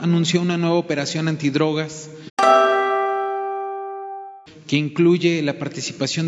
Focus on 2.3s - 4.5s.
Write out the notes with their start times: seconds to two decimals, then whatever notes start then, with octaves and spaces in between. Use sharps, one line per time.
2.39 G4 E5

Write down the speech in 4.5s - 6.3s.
que incluye la participación